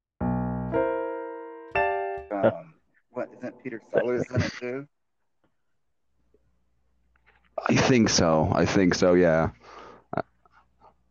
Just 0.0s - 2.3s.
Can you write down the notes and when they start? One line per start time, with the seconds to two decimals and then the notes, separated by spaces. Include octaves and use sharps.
0.21 B1
0.72 E4 A#4 C5
1.75 G4 D5 F5 A5 A6 E7